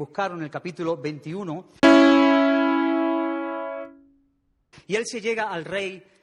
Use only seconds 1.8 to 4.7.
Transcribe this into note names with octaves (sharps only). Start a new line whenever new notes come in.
C#4 E4